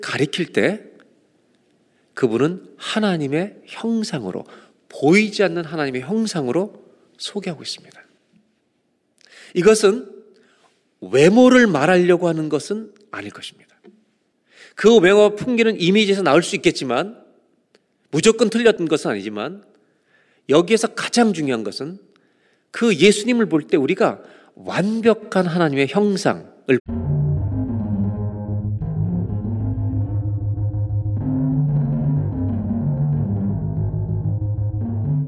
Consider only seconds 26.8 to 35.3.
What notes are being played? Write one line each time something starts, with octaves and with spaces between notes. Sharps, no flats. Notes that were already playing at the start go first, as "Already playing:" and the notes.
F2 A#3
D3
F2
G#2 D4
G#2 C4
G#2 A#3
G#2 G#3
G3
G#2 G#3
G#2
G#2
G#2
G#2
G#2 D#3
G#2
F3
G#2
G#2 G#3
G#2 A#3
G#2 C4
G#2 C4
G#2
D4
G#2
G#2
G#2
G#2
G#2
G#2
G#2
A#3
D3 C4
D3
D3
D3 A#3
C4
A#3
D3
A#3
D3 C4
G2 D4
G2 C4
G2 A#3
G#3
G2 A#3
D3
D3
G#2 A#3
G3
G#2
G3
G#2 D#3
G#2
G#2
G#2
G#2
G#2
G#2
G#2
G#2
A#3
G#2
D3 C4